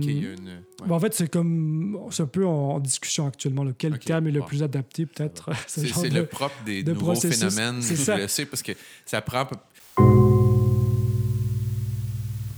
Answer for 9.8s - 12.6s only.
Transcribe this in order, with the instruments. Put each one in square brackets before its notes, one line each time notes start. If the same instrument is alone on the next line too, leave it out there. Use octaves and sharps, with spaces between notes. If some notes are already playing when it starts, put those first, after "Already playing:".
[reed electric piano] C2 G#2 B2 F#4 C6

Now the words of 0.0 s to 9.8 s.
ouais. bon, en fait, c'est comme c'est un peu en, discussion actuellement. là. Quel terme est le plus adapté, peut-être ce C'est le propre des de nouveaux processus. phénomènes. C'est ça. parce que ça prend.